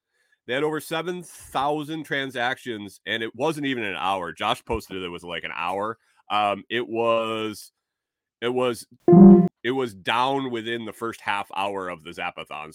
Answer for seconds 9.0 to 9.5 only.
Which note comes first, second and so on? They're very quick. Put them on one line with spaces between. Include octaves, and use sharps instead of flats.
F4 F3 G3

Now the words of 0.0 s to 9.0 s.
They had over 7,000 transactions and it wasn't even an hour. Josh posted it, it was like an hour. Um, it was it was